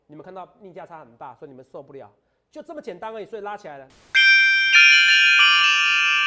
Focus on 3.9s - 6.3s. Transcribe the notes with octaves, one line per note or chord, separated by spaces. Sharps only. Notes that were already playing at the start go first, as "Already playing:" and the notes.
G6 C7 D7 G7
F6 A6 D7 D#7 F7
F#7
A6 F7
D6 D7 F#7
E7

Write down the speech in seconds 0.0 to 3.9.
你们看到逆价差很大，所以你们受不了，就这么简单而已，所以拉起来了。